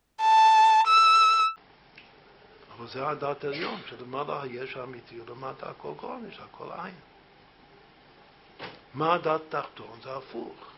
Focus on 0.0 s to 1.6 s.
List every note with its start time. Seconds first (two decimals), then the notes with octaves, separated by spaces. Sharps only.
0.21 A5
0.87 E6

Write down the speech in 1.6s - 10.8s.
אבל זה הדת העליון, שלמעלה יש האמיתי ולמטה הכל גורנישט, הכל עין. מה הדת תחתון? זה הפוך.